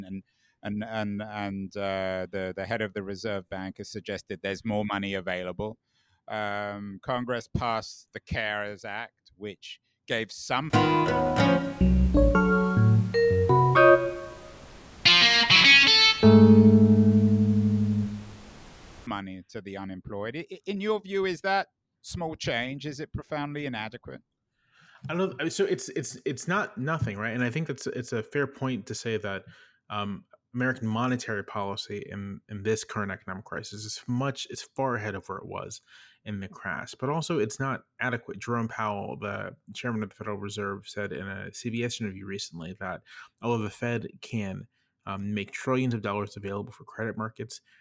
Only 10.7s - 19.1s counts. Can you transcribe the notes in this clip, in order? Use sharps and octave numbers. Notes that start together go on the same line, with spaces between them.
D#3 B3 F4
D#2 B3
D2 F3 C#4
C2 F#3
A1 D4 C#5
F#3 A4 C#6 F6
A2
A#4
F#2
C3 F#4 B5
F4 C#5 D#5 C#6 D#6 G6
F3 F4
A#3
F#3 E4
C#4
A4
G#2 A3